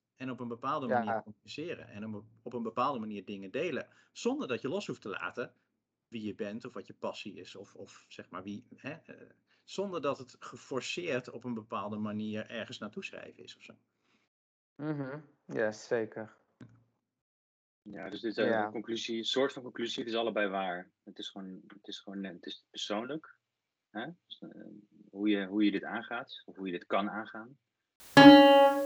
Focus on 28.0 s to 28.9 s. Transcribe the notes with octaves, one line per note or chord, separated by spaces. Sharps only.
C#4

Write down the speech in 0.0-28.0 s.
En op een bepaalde Ja. manier communiceren. En op, op een bepaalde manier dingen delen. Zonder dat je los hoeft te laten wie je bent of wat je passie is. Of, of zeg maar wie. Hè, eh, zonder dat het geforceerd op een bepaalde manier ergens naartoe schrijven is of zo. Mhm. Yes, zeker. Ja, dus dit is Ja. een conclusie, een soort van conclusie. Het is allebei waar. Het is gewoon, het is gewoon, het is persoonlijk. Hè? Dus, eh, hoe, je, hoe je dit aangaat, of hoe je dit kan aangaan.